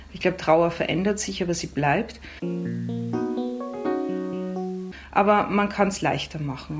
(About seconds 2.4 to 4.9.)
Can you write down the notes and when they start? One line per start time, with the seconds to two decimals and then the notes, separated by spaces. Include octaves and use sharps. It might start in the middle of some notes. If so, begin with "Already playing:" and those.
2.42 F3 A#3 C#4
2.65 A#2
2.89 A#3
3.13 B3 D#4 F#4
3.37 B3
3.61 C#5
3.73 G#4
3.85 C#4 D#4 F#4
4.09 F#3
4.33 F#3
4.56 F#4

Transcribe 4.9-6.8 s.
Aber man kann es leichter machen.